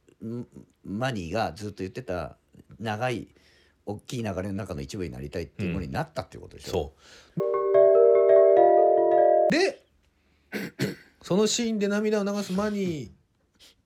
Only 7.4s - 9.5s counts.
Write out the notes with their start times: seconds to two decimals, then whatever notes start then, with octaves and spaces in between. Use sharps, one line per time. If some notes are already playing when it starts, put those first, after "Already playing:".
Already playing: G4 A#4 D5
7.54 G4
7.74 G4 D5 E5
7.95 A#4
8.15 G4
8.29 D5 E5
8.36 G4
8.57 F4 D#5 F5
8.77 A4
8.98 F4
9.11 D#5 F5
9.18 D5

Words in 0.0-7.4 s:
んマニーがずっと言ってた長い大きい流れの中の一部になりたいっていうものになったっていうことでしょ、そう。